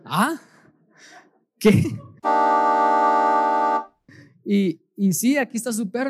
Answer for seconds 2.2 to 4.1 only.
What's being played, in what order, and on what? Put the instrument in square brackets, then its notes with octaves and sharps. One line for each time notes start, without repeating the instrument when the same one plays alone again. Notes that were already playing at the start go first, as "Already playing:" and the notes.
[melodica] A#3 D4 D#4 G4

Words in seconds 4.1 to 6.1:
Y, y sí, aquí está su perro.